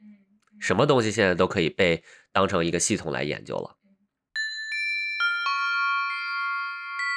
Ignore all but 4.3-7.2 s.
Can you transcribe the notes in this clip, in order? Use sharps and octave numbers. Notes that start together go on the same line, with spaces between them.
A6
D7
F6
C#6
C7
B6